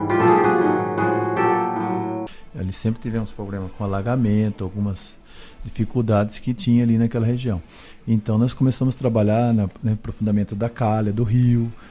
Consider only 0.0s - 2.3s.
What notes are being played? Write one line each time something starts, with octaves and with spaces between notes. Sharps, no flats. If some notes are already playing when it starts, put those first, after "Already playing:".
Already playing: G#2 E3 G3
F4 G4
A#2 F3 A4
G#4
G4
F#4 G#4
G#2 D#3 F#3
A2 F3 F#4 G#4
A#2 F#3 G4 A4
A2 F#3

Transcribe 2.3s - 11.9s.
ali sempre tivemos problema com alagamento, algumas dificuldades que tinha ali naquela região. Então nós começamos a trabalhar no né, aprofundamento da calha, do rio,